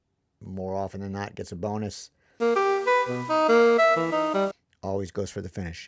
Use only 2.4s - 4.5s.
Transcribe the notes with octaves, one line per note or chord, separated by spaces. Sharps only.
A#3
G4
B4
B2
D#4
A#3
E5
E3
D#4
G3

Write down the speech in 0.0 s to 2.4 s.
More often than not, gets a bonus.